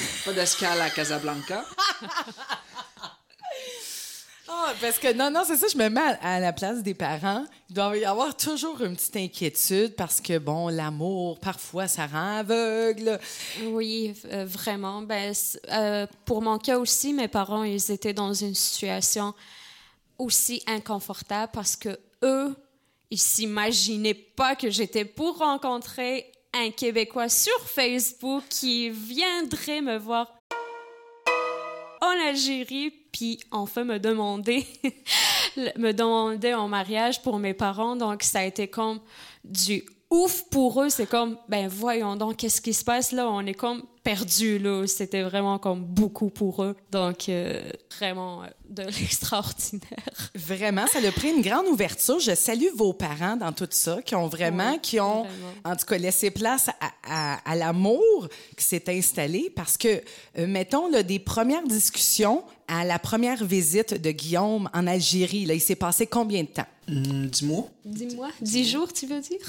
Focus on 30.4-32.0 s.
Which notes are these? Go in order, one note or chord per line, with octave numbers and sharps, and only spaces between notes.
A#4
E3 B4 D#5 B5